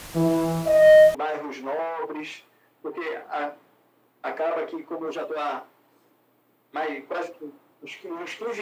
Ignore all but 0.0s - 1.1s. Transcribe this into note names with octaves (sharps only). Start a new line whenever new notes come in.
E3
D#5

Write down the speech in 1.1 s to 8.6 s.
bairros nobres, porque a, acaba que, como eu já estou há mais, quase uns, uns 15